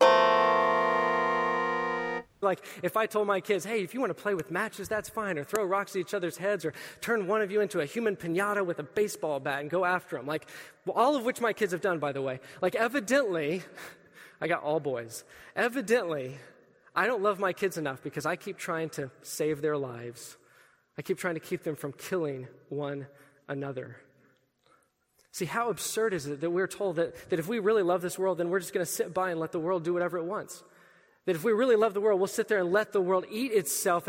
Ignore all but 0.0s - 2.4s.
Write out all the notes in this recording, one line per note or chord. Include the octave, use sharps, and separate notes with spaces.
F3 F#3 A3 B3 A#4 C5 C6